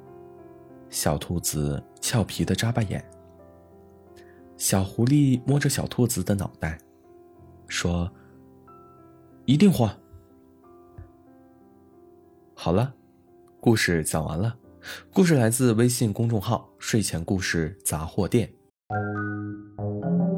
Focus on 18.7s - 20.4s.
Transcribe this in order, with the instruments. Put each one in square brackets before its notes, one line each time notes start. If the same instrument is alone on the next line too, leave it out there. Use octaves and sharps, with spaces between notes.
[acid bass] G#2 [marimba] F#5 F6 G6
[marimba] D#6 F#6
[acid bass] G#2
[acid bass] C#3 [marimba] F3
[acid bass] G3